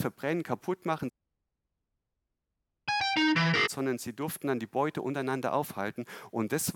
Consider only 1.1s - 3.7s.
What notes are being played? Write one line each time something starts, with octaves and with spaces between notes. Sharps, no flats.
G#5
G5
D#4
E3
G#4 A#4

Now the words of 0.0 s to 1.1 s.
verbrennen, kaputt machen,